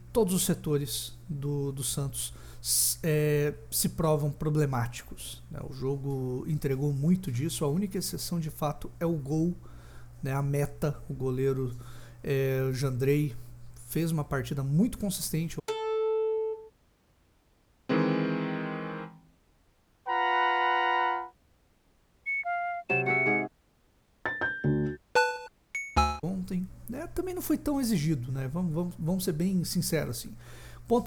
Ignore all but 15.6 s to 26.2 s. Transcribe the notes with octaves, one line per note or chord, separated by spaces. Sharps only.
A4
D#3 E3 G#3 C4
F4 B4 F#5 A#5 B5
C#7
F5
C3 F#3 E7
F#4 G#4 E5 C#7
G#2 G#4
A6
G6
D2
B4 A5 F#6
C#7
D2 G#5 E6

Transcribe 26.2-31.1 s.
ontem. Né? Também não foi tão exigido, né? Vamos, vamos, vamos ser bem sinceros assim. Ponto